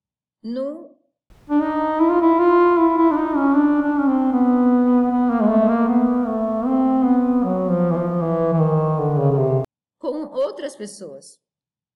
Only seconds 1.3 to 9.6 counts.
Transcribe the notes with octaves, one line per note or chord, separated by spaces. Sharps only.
D4
D#4
E4
F4
E4
F4
E4
E4
D4
D#4
C#4
D4
D4
C#4
C4
B3
B3
A#3
G#3
A3
A#3
B3
A3
C4
B3
F#3
F3
E3
F3
E3
E3
D#3
D3
C#3
C#3
C3